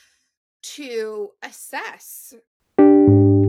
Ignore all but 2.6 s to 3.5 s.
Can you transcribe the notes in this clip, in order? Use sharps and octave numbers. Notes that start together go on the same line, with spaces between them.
D4 G4
G#2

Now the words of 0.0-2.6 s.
to assess